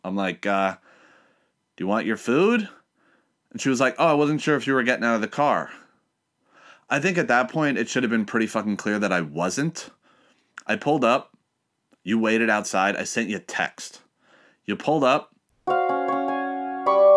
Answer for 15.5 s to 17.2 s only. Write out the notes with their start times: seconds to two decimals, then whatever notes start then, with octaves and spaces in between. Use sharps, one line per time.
15.67 F#4 C5 F5
15.89 C#4
16.08 C#4 C#5
16.28 G#5
16.86 G3 D5 B5 C#6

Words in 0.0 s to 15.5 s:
I'm like, uh, Do you want your food? And she was like, Oh, I wasn't sure if you were getting out of the car. I think at that point it should have been pretty fucking clear that I wasn't. I pulled up. You waited outside. I sent you a text. You pulled up.